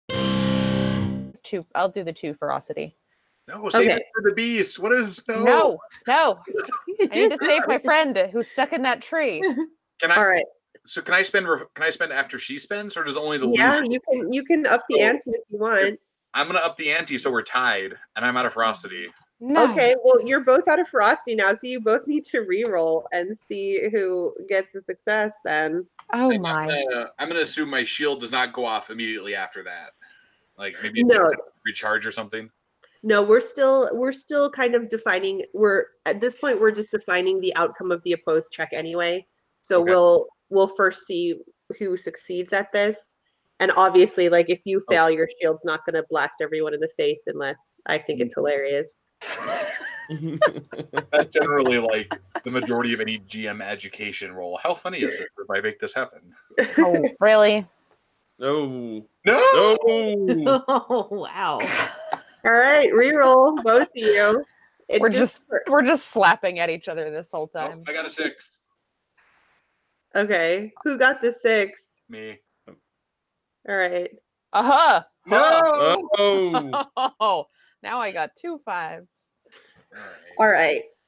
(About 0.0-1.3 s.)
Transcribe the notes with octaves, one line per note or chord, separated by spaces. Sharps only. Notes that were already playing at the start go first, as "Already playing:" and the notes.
C2 G2 C5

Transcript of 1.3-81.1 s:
two I'll do the two ferocity. No, save Okay. it for the beast. What is no? No, no. I need to save my friend who's stuck in that tree. Can I? All right. So can I spend? Can I spend after she spends, or does only the Yeah, loser? you can you can up the Oh. ante if you want. I'm gonna up the ante so we're tied, and I'm out of ferocity. No. Okay, well you're both out of ferocity now, so you both need to re-roll and see who gets a success. Then Oh I'm, my. gonna, I'm gonna assume my shield does not go off immediately after that. Like maybe No. recharge or something. no, we're still we're still kind of defining. We're at this point we're just defining the outcome of the opposed check anyway. So Okay. we'll we'll first see who succeeds at this. And obviously, like if you Oh. fail, your shield's not going to blast everyone in the face unless I think it's mm-hmm. hilarious. That's generally like the majority of any GM education role. How funny is it if I make this happen? Oh, really? No. No. No. Oh wow. All right, reroll both of you. It We're just we're just slapping at each other this whole Oh, time. I got a six. okay. Who got the six? Me. All right. Uh No. Oh. Huh. Now I got two fives. All right.